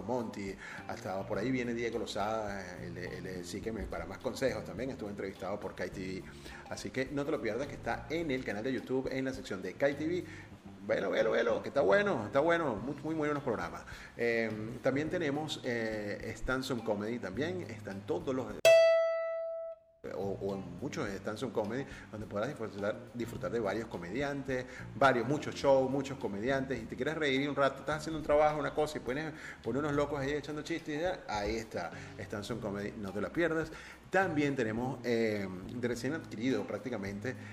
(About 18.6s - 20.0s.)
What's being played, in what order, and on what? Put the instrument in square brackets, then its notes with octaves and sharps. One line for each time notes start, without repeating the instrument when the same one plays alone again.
[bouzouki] E5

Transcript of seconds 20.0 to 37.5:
o, o en muchos Stanson Comedy, donde podrás disfrutar, de varios comediantes, varios, muchos shows, muchos comediantes, y te quieres reír un rato, estás haciendo un trabajo, una cosa, y pones, pones unos locos ahí echando chistes, ya, ahí está, Stanson Comedy, no te la pierdas. También tenemos de recién adquirido prácticamente